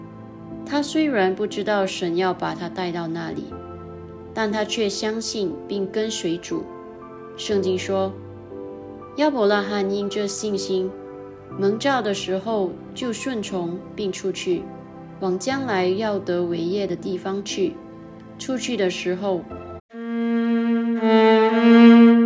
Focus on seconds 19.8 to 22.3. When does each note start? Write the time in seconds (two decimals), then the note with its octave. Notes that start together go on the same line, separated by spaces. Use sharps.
19.96 A#3
20.99 A3
21.51 A#3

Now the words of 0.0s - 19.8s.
他虽然不知道神要把他带到那里，但他却相信并跟随主。圣经说，亚伯拉罕因这信心蒙召的时候，就顺从并出去，往将来要得伟业的地方去。出去的时候